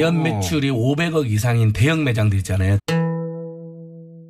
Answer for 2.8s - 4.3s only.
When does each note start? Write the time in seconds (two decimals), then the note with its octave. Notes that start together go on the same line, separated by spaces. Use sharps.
2.88 E3